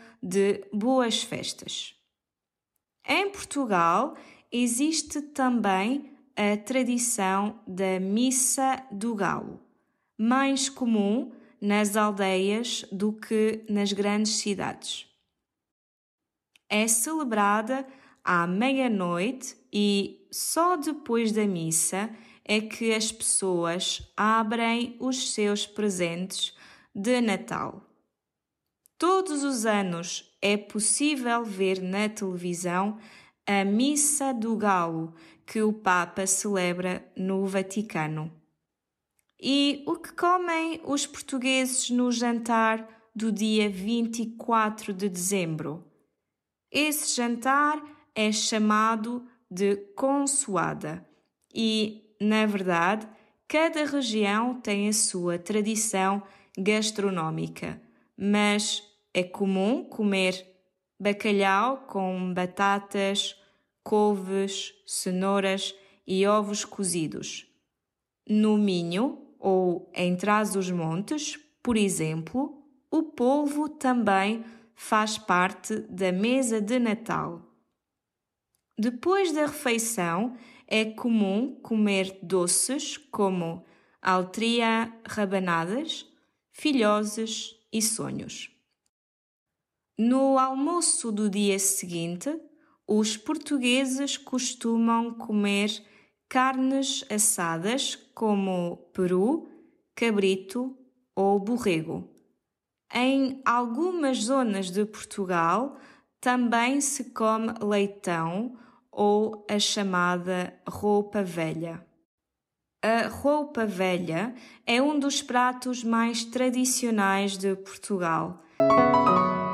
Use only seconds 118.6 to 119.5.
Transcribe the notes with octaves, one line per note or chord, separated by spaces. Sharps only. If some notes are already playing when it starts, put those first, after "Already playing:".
Already playing: C#3 E5
C#6
B3
B5
F#3 D#6
C#6